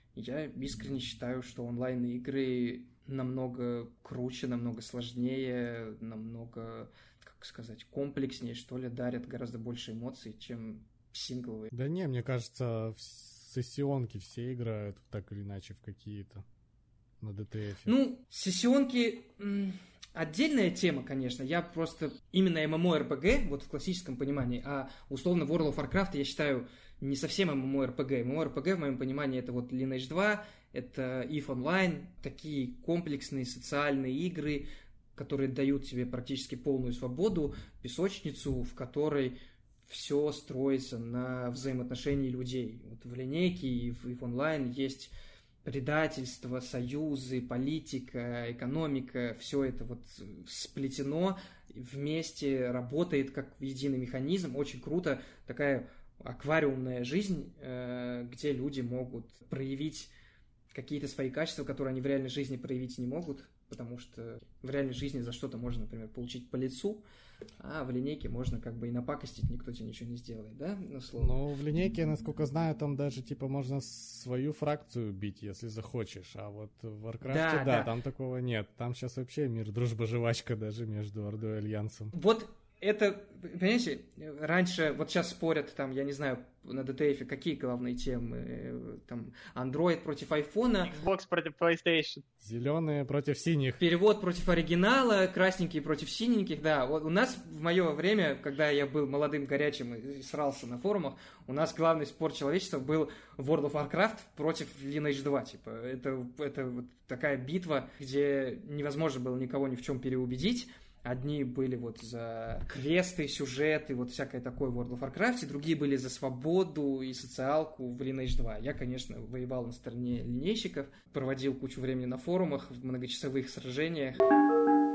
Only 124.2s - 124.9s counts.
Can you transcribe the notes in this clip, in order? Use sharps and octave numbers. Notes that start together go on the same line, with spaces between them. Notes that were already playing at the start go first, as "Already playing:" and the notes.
Already playing: G4 E5
D4
A#4
D4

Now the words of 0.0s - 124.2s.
я искренне считаю, что онлайн-игры намного круче, намного сложнее, намного, как сказать, комплекснее, что ли, дарят гораздо больше эмоций, чем сингловые. Да не, мне кажется, в сессионки все играют так или иначе в какие-то на DTF. Ну, сессионки отдельная тема, конечно. Я просто именно MMORPG, вот в классическом понимании, а условно World of Warcraft я считаю не совсем MMORPG. MMORPG, в моем понимании, это вот Lineage 2, это EVE Online, такие комплексные социальные игры, которые дают тебе практически полную свободу, песочницу, в которой все строится на взаимоотношении людей. Вот в линейке и в EVE Online есть предательство, союзы, политика, экономика, все это вот сплетено вместе, работает как единый механизм, очень круто, такая аквариумная жизнь, э, где люди могут проявить какие-то свои качества, которые они в реальной жизни проявить не могут, потому что в реальной жизни за что-то можно, например, получить по лицу, а в линейке можно как бы и напакостить, никто тебе ничего не сделает, да, условно. Ну, в линейке, насколько знаю, там даже, типа, можно свою фракцию бить, если захочешь, а вот в Warcraft, да, да, да, там такого нет. Там сейчас вообще мир, дружба, жвачка даже между Ордой и Альянсом. Вот это, понимаете, раньше, вот сейчас спорят, там, я не знаю, на DTF какие главные темы, там, Android против айфона. Xbox против PlayStation. Зеленые против синих. Перевод против оригинала, красненькие против синеньких, да. Вот у нас в мое время, когда я был молодым, горячим и срался на форумах, у нас главный спор человечества был World of Warcraft против Lineage 2, типа. Это, это вот такая битва, где невозможно было никого ни в чем переубедить Одни были вот за квесты, сюжеты, вот всякое такое в World of Warcraft, другие были за свободу и социалку в Lineage 2. Я, конечно, воевал на стороне линейщиков, проводил кучу времени на форумах, в многочасовых сражениях.